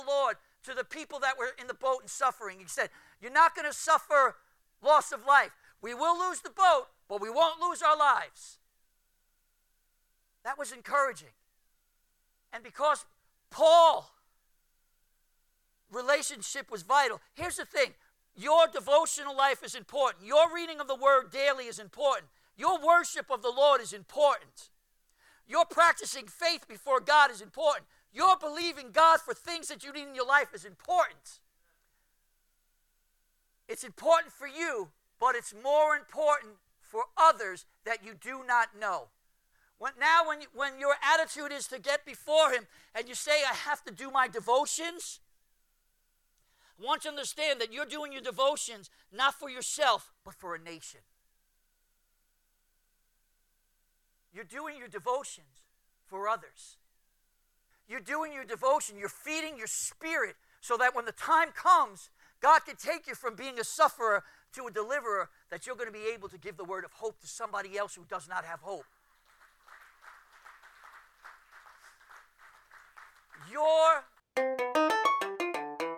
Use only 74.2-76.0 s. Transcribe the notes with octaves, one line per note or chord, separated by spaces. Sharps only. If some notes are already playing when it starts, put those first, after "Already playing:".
C4
B3
D#4
A4
C#6
G3
F4
D3
E3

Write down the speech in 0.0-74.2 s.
Lord to the people that were in the boat and suffering. He said, You're not going to suffer loss of life. We will lose the boat, but we won't lose our lives. That was encouraging. And because Paul relationship was vital. Here's the thing your devotional life is important. Your reading of the word daily is important. Your worship of the Lord is important. Your practicing faith before God is important. Your believing God for things that you need in your life is important. It's important for you, but it's more important for others that you do not know. When, now, when, when your attitude is to get before Him and you say, I have to do my devotions, I want you to understand that you're doing your devotions not for yourself, but for a nation. You're doing your devotions for others. You're doing your devotion, you're feeding your spirit so that when the time comes, God can take you from being a sufferer to a deliverer, that you're going to be able to give the word of hope to somebody else who does not have hope. Your